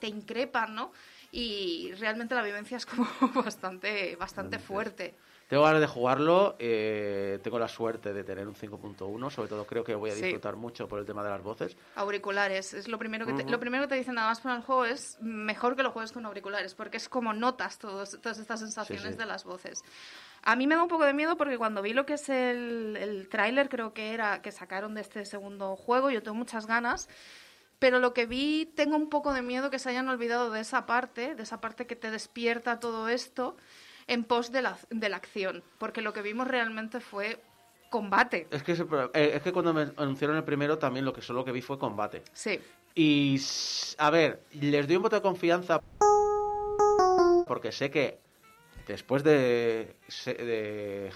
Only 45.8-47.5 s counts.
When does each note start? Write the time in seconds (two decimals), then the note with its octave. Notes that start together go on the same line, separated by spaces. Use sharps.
46.01 G#4
46.79 G#4
46.99 F#4
47.18 F4